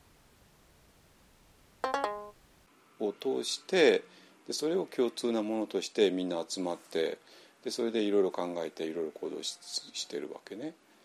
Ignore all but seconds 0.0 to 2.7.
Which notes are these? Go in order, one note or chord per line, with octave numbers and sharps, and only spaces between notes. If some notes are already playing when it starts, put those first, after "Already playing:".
C4
C#4
G#3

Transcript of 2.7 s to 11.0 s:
を通してでそれを共通なものとしてみんな集まってでそれでいろいろ考えていろいろ行動ししてるわけね。